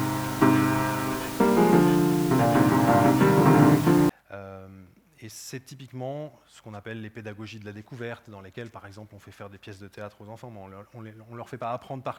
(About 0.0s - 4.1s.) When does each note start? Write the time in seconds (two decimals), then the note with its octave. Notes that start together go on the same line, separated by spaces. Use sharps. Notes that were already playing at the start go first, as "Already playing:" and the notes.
Already playing: G#2 C3
0.41 G#2 C3
1.40 G3 A#3
1.57 F3 G#3
1.73 D3 F3
2.31 C3
2.39 A#2 D3
2.55 G#2 C3
2.71 G#2 C3
2.88 G2 A#2
3.05 G#2 C3
3.21 D#3 G3
3.37 D3 F3
3.46 C3 D#3
3.54 A#2 D3
3.62 G#2 C3
3.87 D3 F3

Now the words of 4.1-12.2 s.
Euh, et c'est typiquement ce qu'on appelle les pédagogies de la découverte, dans lesquelles, par exemple, on fait faire des pièces de théâtre aux enfants. on ne leur fait pas apprendre par